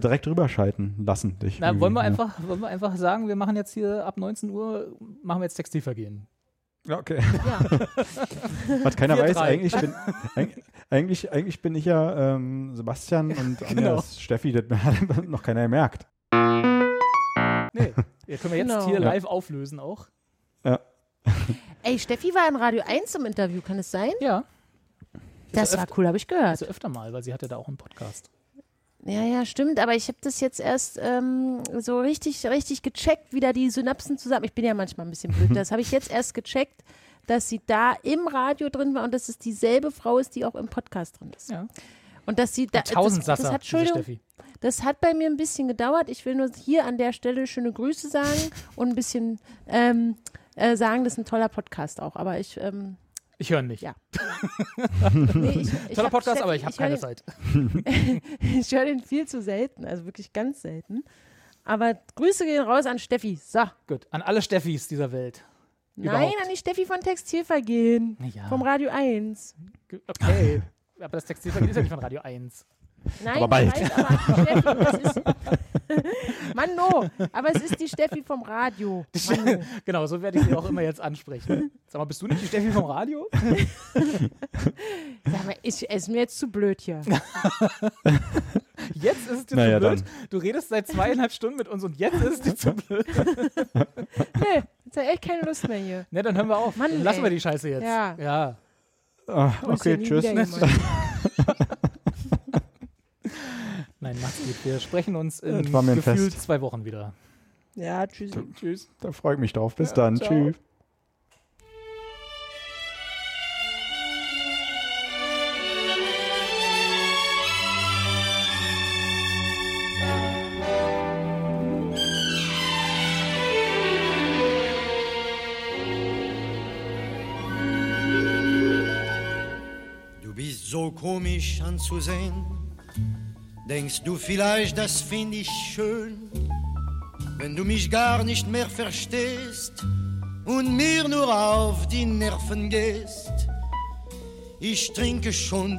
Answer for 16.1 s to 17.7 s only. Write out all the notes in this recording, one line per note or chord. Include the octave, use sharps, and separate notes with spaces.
A#2
B3
B4
B5
C#6
A#1